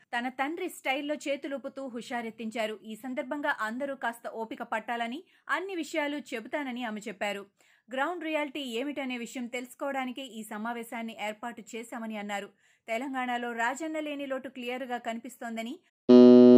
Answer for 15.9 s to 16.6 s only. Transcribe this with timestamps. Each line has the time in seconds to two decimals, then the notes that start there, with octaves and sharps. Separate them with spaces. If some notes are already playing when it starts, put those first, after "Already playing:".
16.09 B2